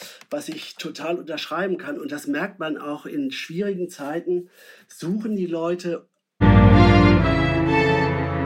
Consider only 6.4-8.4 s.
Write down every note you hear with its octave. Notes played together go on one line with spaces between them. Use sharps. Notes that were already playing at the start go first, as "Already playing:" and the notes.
Already playing: A1 G2 F3 A#3 D4
F4 F5
F2 C#3 E3 E4 E5
A4 A5